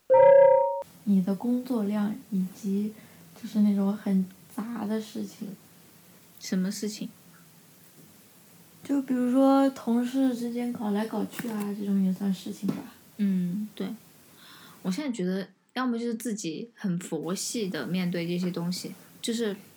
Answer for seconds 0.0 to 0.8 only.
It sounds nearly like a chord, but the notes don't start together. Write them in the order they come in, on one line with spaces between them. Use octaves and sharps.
C5 A#5 C#5